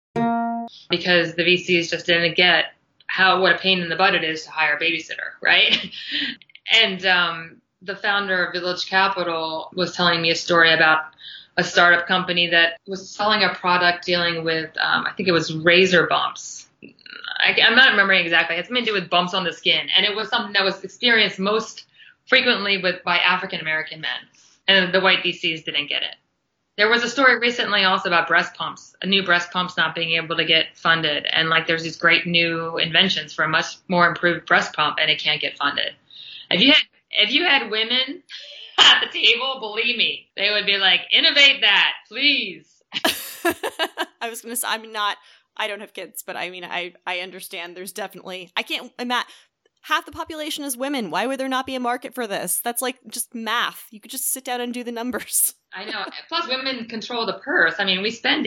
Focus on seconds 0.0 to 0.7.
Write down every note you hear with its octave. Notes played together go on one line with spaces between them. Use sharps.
A#3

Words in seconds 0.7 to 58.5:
because the VCs just didn't get how what a pain in the butt it is to hire a babysitter, right? and um, the founder of Village Capital was telling me a story about a startup company that was selling a product dealing with, um, I think it was razor bumps. I, I'm not remembering exactly. It had something to do with bumps on the skin, and it was something that was experienced most frequently with by African American men, and the white VCs didn't get it. There was a story recently also about breast pumps, new breast pumps not being able to get funded, and like there's these great new inventions for a much more improved breast pump, and it can't get funded. If you had if you had women at the table, believe me, they would be like, innovate that, please. I was gonna say I'm not I don't have kids, but I mean I I understand there's definitely I can't imagine half the population is women. Why would there not be a market for this? That's like just math. You could just sit down and do the numbers. I know. Plus, women control the purse. I mean, we spend